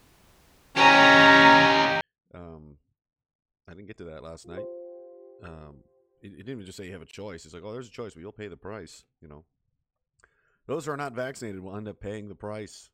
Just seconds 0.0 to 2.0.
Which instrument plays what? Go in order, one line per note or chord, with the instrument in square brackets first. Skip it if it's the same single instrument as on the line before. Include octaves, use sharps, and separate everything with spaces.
[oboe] C#4 [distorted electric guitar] G4 D#5 [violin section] A#5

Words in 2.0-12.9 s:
Um, I didn't get to that last night. Um, he, didn't even just say you have a choice. He's like, oh, there's a choice, but you'll pay the price. You know, those who are not vaccinated will end up paying the price.